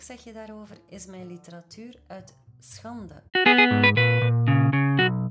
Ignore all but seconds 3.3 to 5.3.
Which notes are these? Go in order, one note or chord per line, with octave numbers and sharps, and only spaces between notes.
F#4
B3 G#4
G#4
G#2
B4
A#2 B4
A#2
C#3
C#3
B1 F#4